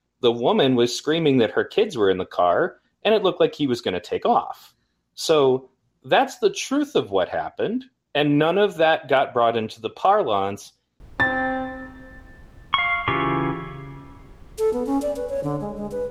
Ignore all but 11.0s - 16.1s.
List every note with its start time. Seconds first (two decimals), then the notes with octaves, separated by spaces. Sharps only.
11.20 C4 A6
12.74 F5 C#6
13.08 C#3 E3 F4 G4 C#6
14.58 A4
14.73 B3
14.86 C#4
15.02 D5
15.16 B4
15.29 C#5
15.44 D3
15.61 G#3
15.77 G#3
15.92 B4